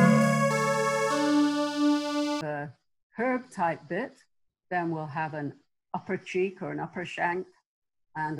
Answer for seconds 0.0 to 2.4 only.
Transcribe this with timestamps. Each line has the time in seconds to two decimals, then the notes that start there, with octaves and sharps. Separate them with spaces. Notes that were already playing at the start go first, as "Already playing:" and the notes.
Already playing: D3 F#3 A3 C#5
0.21 C#5
0.51 A4
1.10 D4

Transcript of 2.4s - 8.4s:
a curb type bit, then we'll have an upper cheek or an upper shank and